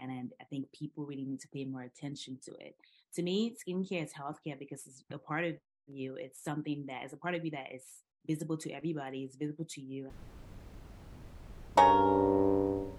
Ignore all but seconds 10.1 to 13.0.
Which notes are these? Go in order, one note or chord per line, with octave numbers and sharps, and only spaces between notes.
G2 C#3 C#4 A#4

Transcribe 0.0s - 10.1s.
And I think people really need to pay more attention to it. To me, skincare is healthcare because it's a part of you. It's something that is a part of you that is visible to everybody, it's visible to you.